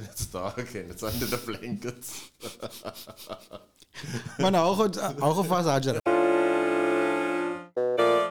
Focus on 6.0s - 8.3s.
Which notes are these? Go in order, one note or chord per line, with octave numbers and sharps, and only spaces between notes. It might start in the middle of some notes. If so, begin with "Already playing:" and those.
A2 F3 C#4 D4 F4
B2
A#2 F3 A3 D5